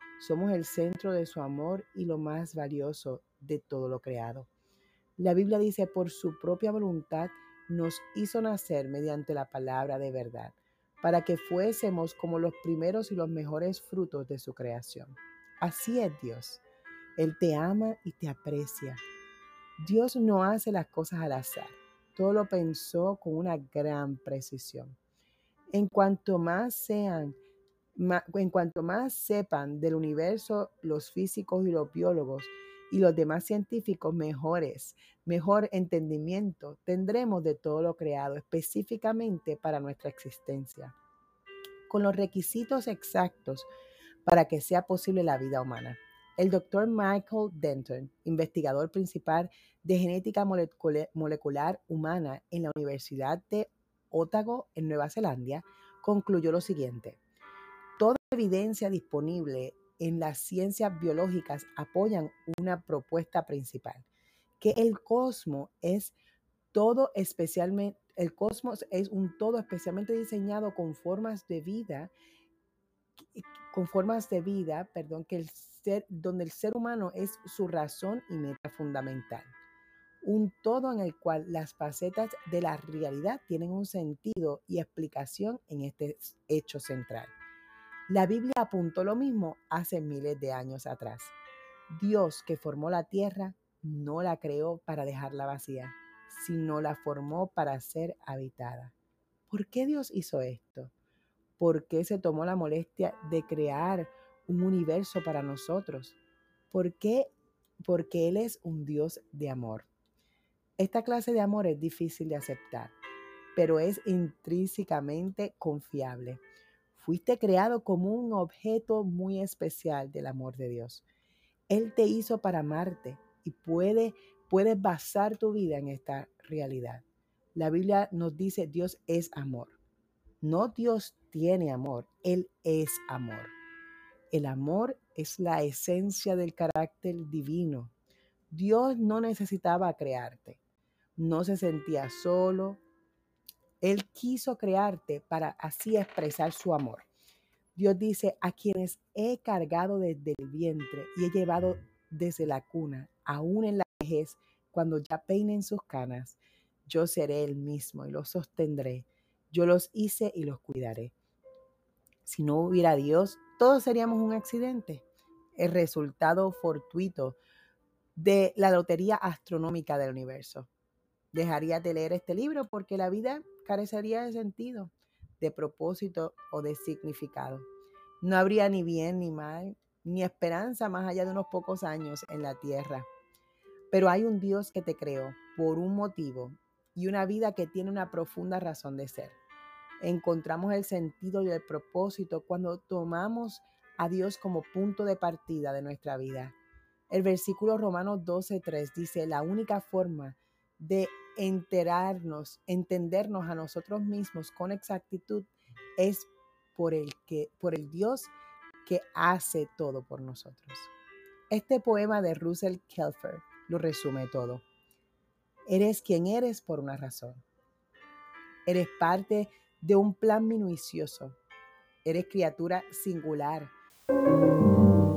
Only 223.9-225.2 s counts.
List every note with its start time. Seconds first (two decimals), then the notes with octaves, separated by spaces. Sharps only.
224.09 C#4 C5
224.25 D#3 C#5
224.42 D#3 C5
224.60 G2
224.76 G2
224.93 D#3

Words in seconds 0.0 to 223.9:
Somos el centro de su amor y lo más valioso de todo lo creado. La Biblia dice, por su propia voluntad nos hizo nacer mediante la palabra de verdad, para que fuésemos como los primeros y los mejores frutos de su creación. Así es Dios. Él te ama y te aprecia. Dios no hace las cosas al azar. Todo lo pensó con una gran precisión. En cuanto más sean, en cuanto más sepan del universo los físicos y los biólogos y los demás científicos mejores, mejor entendimiento tendremos de todo lo creado específicamente para nuestra existencia, con los requisitos exactos para que sea posible la vida humana. El doctor Michael Denton, investigador principal de genética molecular humana en la Universidad de Otago, en Nueva Zelanda, concluyó lo siguiente. Toda evidencia disponible en las ciencias biológicas apoyan una propuesta principal, que el cosmos es todo especialmente el cosmos es un todo especialmente diseñado con formas de vida con formas de vida, perdón, que el ser donde el ser humano es su razón y meta fundamental. Un todo en el cual las facetas de la realidad tienen un sentido y explicación en este hecho central. La Biblia apuntó lo mismo hace miles de años atrás. Dios que formó la tierra no la creó para dejarla vacía, sino la formó para ser habitada. ¿Por qué Dios hizo esto? ¿Por qué se tomó la molestia de crear un universo para nosotros? ¿Por qué? Porque Él es un Dios de amor. Esta clase de amor es difícil de aceptar, pero es intrínsecamente confiable. Fuiste creado como un objeto muy especial del amor de Dios. Él te hizo para amarte y puede, puedes basar tu vida en esta realidad. La Biblia nos dice Dios es amor. No Dios tiene amor, Él es amor. El amor es la esencia del carácter divino. Dios no necesitaba crearte, no se sentía solo. Él quiso crearte para así expresar su amor. Dios dice, a quienes he cargado desde el vientre y he llevado desde la cuna, aún en la vejez, cuando ya peinen sus canas, yo seré el mismo y los sostendré. Yo los hice y los cuidaré. Si no hubiera Dios, todos seríamos un accidente. El resultado fortuito de la lotería astronómica del universo. Dejaría de leer este libro porque la vida carecería de sentido, de propósito o de significado. No habría ni bien ni mal, ni esperanza más allá de unos pocos años en la tierra. Pero hay un Dios que te creó por un motivo y una vida que tiene una profunda razón de ser. Encontramos el sentido y el propósito cuando tomamos a Dios como punto de partida de nuestra vida. El versículo Romanos 12:3 dice, la única forma de enterarnos, entendernos a nosotros mismos con exactitud es por el que por el Dios que hace todo por nosotros. Este poema de Russell Kelfer lo resume todo. Eres quien eres por una razón. Eres parte de un plan minucioso. Eres criatura singular,